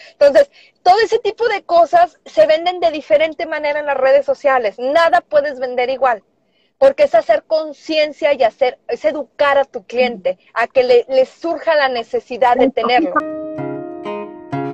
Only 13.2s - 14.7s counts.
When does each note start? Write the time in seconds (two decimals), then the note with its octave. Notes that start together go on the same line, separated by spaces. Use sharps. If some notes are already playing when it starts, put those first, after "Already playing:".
Already playing: D#4 D#5
13.58 C#3 F4 F5
14.05 G#3 D#4
14.52 C#3 F4 F5